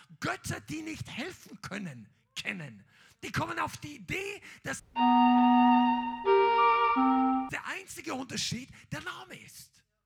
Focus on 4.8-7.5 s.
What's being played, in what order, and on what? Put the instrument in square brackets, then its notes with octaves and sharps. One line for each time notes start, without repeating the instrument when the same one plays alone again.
[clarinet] B3 [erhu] A#5
[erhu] A#5
[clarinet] G4 [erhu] A#4
[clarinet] D6
C4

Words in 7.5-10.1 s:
der einzige Unterschied der Name ist.